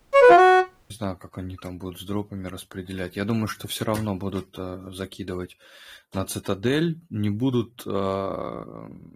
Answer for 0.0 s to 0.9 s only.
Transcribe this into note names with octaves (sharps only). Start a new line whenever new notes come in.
C#5
B4
F4
F#4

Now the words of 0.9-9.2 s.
знаю, как они там будут с дропами распределять. Я думаю, что все равно будут э, закидывать на цитадель, не будут, э,